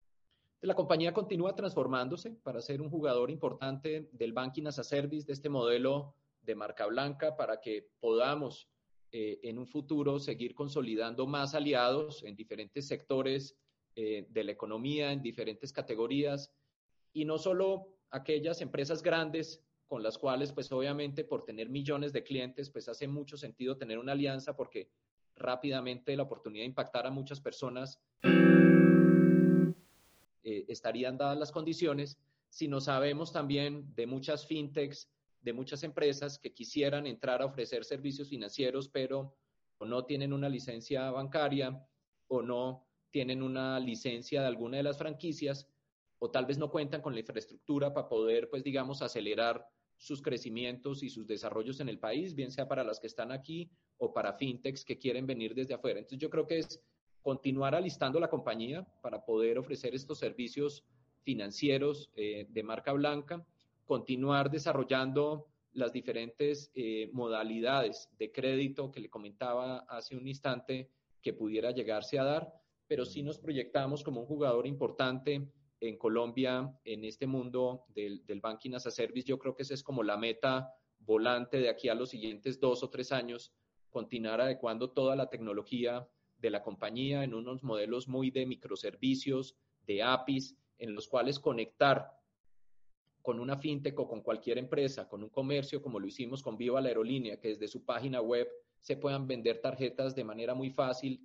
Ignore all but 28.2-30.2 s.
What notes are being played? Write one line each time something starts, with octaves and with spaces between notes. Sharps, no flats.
E3 F#3 C4